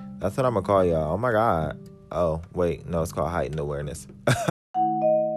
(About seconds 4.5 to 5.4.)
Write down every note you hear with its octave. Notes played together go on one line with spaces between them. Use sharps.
D#3 A3 E4 F#5
D#5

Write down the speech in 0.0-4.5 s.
That's what I'm gonna call y'all. Oh my god. Oh wait, no, it's called heightened awareness.